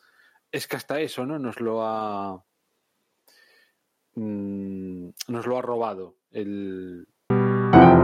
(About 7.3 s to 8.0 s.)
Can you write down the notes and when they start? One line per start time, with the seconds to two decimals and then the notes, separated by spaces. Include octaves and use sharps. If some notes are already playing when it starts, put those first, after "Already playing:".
Already playing: B2 G3
7.73 F1 E2 C3 F3 F#5
7.81 G5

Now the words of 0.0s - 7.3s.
es que hasta eso, ¿no? Nos lo ha. Mm, nos lo ha robado el,